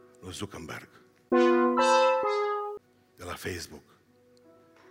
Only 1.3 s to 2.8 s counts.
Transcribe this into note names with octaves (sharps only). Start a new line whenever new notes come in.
B3 F4 B4
C5 A5 B5 E6
G#4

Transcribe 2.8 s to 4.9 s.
de la Facebook.